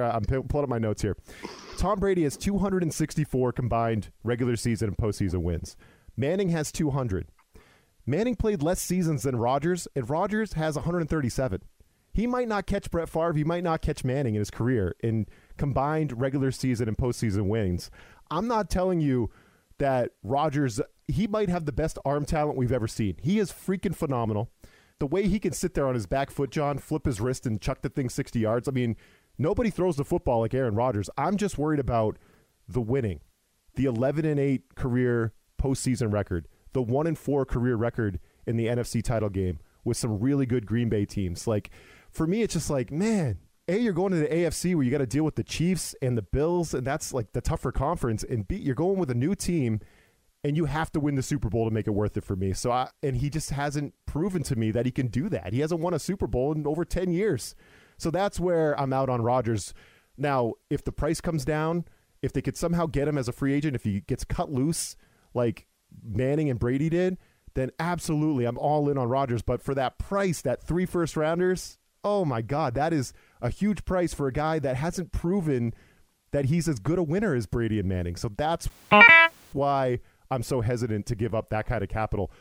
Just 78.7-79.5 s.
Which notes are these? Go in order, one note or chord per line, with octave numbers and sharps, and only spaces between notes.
G#3
A#4
E4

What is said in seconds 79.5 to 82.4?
why I'm so hesitant to give up that kind of capital.